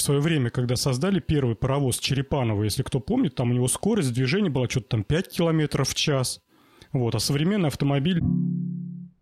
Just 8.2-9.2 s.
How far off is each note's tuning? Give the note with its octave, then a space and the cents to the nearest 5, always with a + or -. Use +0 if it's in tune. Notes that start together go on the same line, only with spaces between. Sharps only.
D3 -45 F3 +30 B3 +0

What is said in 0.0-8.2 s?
свое время, когда создали первый паровоз Черепанова, если кто помнит, там у него скорость движения была что-то там 5 километров в час– вот, а современные автомобили